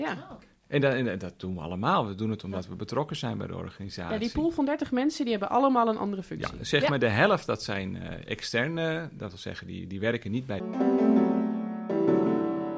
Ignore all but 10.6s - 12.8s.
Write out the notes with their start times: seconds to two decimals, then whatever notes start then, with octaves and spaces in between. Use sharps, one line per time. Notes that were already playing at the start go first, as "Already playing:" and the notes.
Already playing: F#3 A3
10.73 C4
10.80 G3 B3
10.98 A3 C4
11.16 F#3 A3
11.90 E3 G3
12.07 D3 F#3
12.26 D3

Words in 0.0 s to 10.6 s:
Ja. Oh. En, dat, en dat doen we allemaal. We doen het omdat we betrokken zijn bij de organisatie. ja, die pool van 30 mensen, die hebben allemaal een andere functie. Ja, zeg Ja. maar de helft, dat zijn eh, externe, dat wil zeggen, die, die werken niet bij